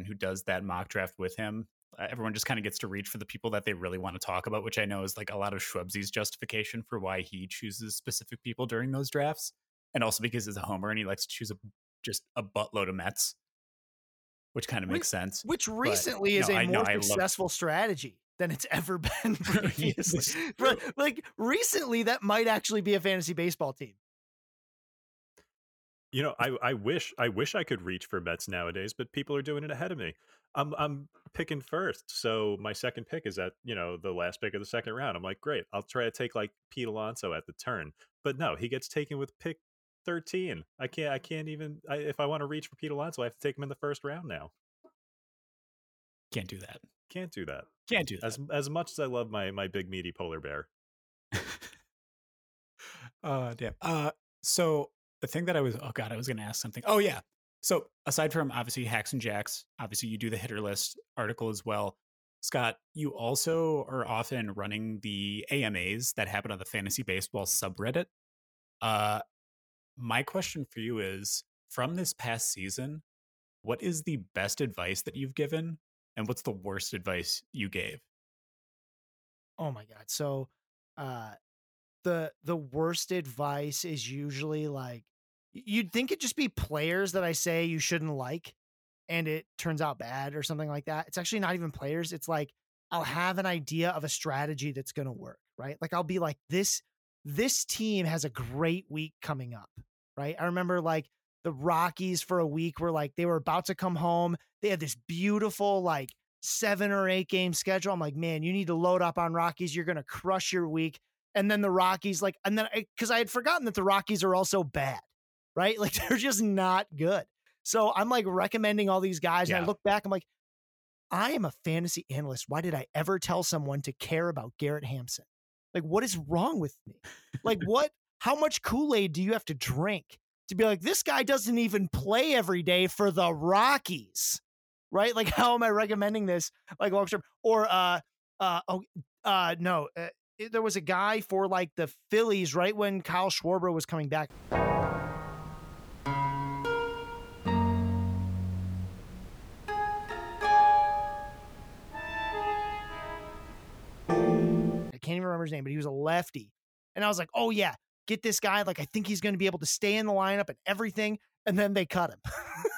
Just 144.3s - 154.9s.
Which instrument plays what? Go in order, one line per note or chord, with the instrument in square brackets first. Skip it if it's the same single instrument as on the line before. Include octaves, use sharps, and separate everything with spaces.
[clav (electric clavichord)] A#1 E2 G2 C#3 D#4 C#5
D#3
[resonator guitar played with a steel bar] C#3
A#4
[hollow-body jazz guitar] F#2 A#3 A#5
[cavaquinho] G#4
F4 A4 A#5
G#4 D5 G#5
[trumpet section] D#4 E4 A5
G#4
D#4 E4
[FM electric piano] E3 F3 A3 A#3 G4 D5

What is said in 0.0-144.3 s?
who does that mock draft with him. Uh, everyone just kind of gets to reach for the people that they really want to talk about, which I know is like a lot of Schwebzy's justification for why he chooses specific people during those drafts. And also because he's a homer and he likes to choose a, just a buttload of Mets, which kind of makes which, sense. Which recently but, is no, a I more successful strategy than it's ever been previously. like recently, that might actually be a fantasy baseball team. You know, I, I wish I wish I could reach for Mets nowadays, but people are doing it ahead of me. I'm I'm picking first, so my second pick is at you know the last pick of the second round. I'm like, great, I'll try to take like Pete Alonso at the turn, but no, he gets taken with pick 13. I can't I can't even I, if I want to reach for Pete Alonso, I have to take him in the first round now. Can't do that. Can't do that. Can't do that. As as much as I love my my big meaty polar bear. uh damn. Uh so the thing that I was oh god, I was gonna ask something. Oh yeah. So aside from obviously hacks and jacks, obviously you do the hitter list article as well. Scott, you also are often running the AMAs that happen on the fantasy baseball subreddit. Uh my question for you is from this past season, what is the best advice that you've given and what's the worst advice you gave? Oh my god. So uh the the worst advice is usually like you'd think it'd just be players that I say you shouldn't like and it turns out bad or something like that. It's actually not even players. It's like I'll have an idea of a strategy that's going to work, right? Like I'll be like this this team has a great week coming up, right? I remember like the Rockies for a week were like they were about to come home. They had this beautiful like seven or eight game schedule. I'm like, man, you need to load up on Rockies. You're gonna crush your week. And then the Rockies, like, and then because I, I had forgotten that the Rockies are also bad, right? Like they're just not good. So I'm like recommending all these guys. Yeah. And I look back, I'm like, I am a fantasy analyst. Why did I ever tell someone to care about Garrett Hampson? Like, what is wrong with me? Like, what? How much Kool Aid do you have to drink to be like, this guy doesn't even play every day for the Rockies, right? Like, how am I recommending this? Like, long term or, uh, uh, oh, uh, no, uh, there was a guy for like the Phillies right when Kyle Schwarber was coming back.